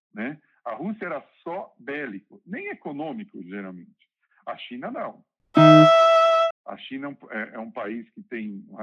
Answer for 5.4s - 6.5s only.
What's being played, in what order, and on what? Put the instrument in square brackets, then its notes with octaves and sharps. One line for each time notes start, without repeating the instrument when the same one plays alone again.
[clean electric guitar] D#3 D#4 [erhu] E5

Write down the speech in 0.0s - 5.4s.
Né? A Rússia era só bélico, nem econômico, geralmente. A China não.